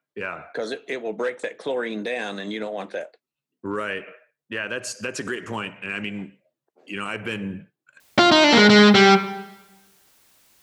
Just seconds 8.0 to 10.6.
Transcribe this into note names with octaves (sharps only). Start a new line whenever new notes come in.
F4
D#4
D4
A#3
G#3
G#3
G3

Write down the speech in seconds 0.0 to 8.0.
yeah because it, it will break that chlorine down, and you don't want that. Right. Yeah, that's that's a great. And I mean, you know, I've been